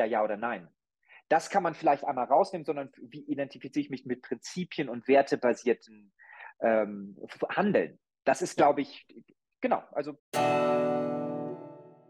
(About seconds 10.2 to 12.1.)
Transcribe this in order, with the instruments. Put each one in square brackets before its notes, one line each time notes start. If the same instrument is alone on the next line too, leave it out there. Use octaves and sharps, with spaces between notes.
[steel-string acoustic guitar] B2 D3 E3 F#4 D#5 A5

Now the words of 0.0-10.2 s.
ja oder nein? Das kann man vielleicht einmal rausnehmen, sondern wie identifiziere ich mich mit Prinzipien und wertebasierten ähm, Handeln? Das ist, glaube ich, genau, also